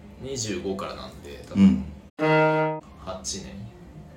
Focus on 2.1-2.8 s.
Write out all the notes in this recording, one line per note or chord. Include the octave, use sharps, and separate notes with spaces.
D#3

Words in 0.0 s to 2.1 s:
25からなんで多分うん。